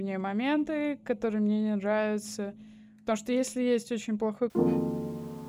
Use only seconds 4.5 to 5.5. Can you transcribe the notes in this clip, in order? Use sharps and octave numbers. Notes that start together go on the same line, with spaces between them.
F2 D#3 F#3 A#3 F4